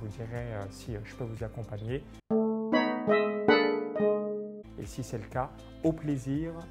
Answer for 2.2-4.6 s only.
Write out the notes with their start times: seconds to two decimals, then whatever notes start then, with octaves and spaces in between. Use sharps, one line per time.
2.31 A3
2.72 B3 D#4 C#5 B5
3.07 G#3 D#5 E5
3.48 A#3 D4 G#4 A4 F#5 B5
3.96 G#3 D#5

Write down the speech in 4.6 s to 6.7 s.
Et si c'est le cas, au plaisir